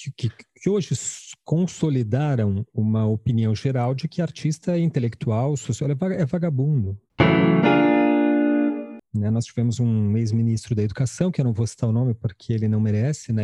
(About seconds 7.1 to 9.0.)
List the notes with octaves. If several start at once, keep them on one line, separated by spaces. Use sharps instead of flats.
C#3 E3 F#3 A3
A#3 D4 F4 G#4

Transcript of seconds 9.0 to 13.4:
Né? Nós tivemos um ex-ministro da Educação, que eu não vou citar o nome porque ele não merece, né?